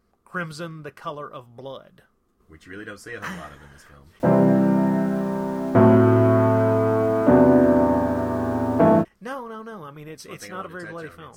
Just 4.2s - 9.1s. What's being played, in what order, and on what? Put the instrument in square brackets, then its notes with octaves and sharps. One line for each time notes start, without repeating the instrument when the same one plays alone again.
[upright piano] C3 E3 G3 C4
A2 F#3 A3 C4
E2 C3 F#3 B3 D4
G2 E3 A3 E4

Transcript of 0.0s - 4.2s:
Crimson: The Color of Blood. Which you really don't see a whole lot of in this film.